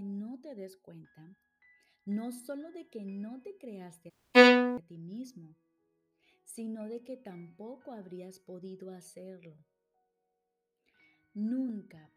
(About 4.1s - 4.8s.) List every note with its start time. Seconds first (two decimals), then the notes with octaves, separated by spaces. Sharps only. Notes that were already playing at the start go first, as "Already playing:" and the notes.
4.35 B3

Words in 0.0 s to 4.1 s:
no te des cuenta no solo de que no te creaste